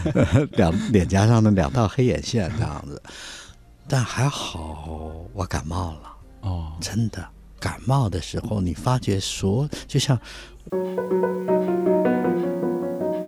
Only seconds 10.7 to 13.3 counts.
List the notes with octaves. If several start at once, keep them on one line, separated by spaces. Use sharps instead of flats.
F#3 C#5
B4
F#3
B4
F#3 D#4
F4
F#3 D#4
B3
F3 B3
C#4
F3 B3
C#4
F#3 D#4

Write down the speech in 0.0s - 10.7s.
两 脸颊上的两道黑眼线这样子。但还好我感冒了，哦，真的感冒的时候，你发觉说，就像